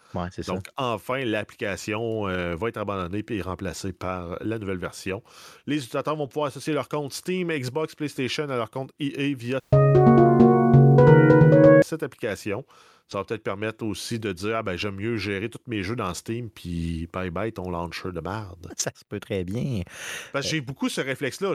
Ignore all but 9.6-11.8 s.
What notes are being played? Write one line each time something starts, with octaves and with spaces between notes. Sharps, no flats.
C#3 D#5
F#4
A#3
F4
A#3 F#4
C#3
B4
D#3 A#4
B4
D#3
C#5
C#5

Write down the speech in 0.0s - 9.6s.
Ouais, c'est Donc, enfin, l'application va être abandonnée et remplacée par la nouvelle version. Les utilisateurs vont pouvoir associer leur compte Steam, Xbox, PlayStation à leur compte EA via